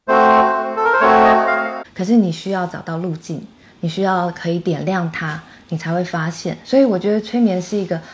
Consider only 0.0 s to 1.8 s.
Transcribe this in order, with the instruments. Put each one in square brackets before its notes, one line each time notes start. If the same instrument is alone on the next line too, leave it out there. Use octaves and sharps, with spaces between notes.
[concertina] A3 C4 F#4 C5
A4
A#4
C5
A3 C4 F#4 C#5
D#5
F5